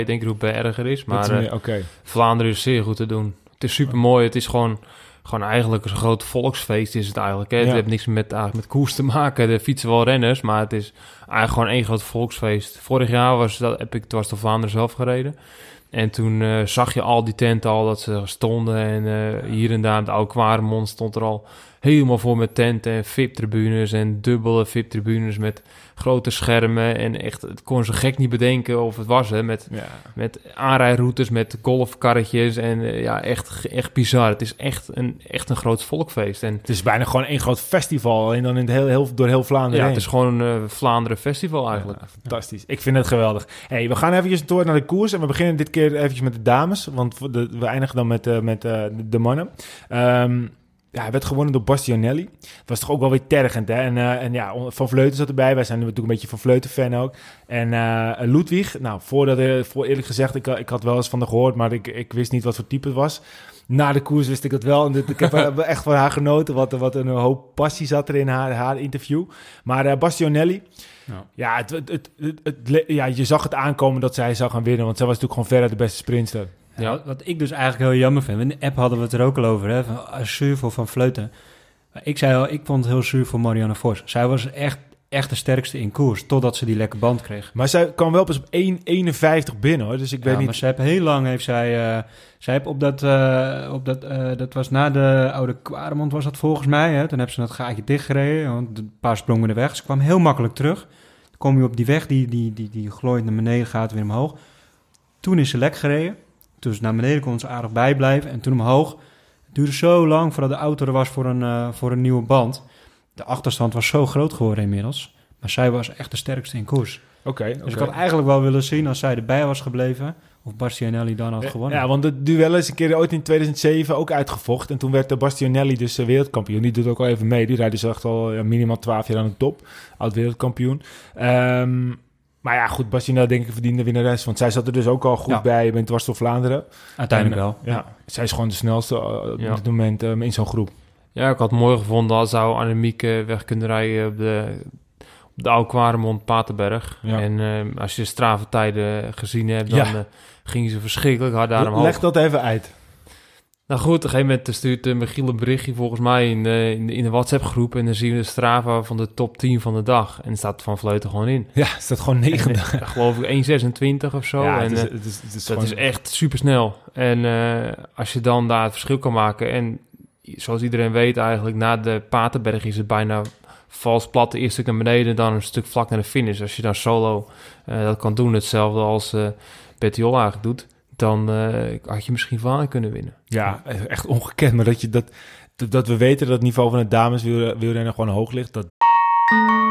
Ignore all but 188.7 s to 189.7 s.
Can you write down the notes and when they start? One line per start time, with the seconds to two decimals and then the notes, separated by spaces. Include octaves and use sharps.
188.81 A#5 C#6
189.28 A3 A#6
189.49 C#6